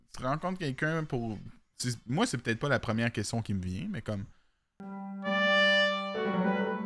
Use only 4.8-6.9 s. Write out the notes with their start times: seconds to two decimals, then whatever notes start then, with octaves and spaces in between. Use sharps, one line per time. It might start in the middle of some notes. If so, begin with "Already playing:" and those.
Already playing: G3
5.25 G3 D5
6.15 A3 F#4
6.25 G3
6.34 F#3
6.44 G3 B4
6.60 A3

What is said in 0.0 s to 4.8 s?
tu rencontres quelqu'un pour. Moi, c'est peut-être pas la première question qui me vient, mais comme.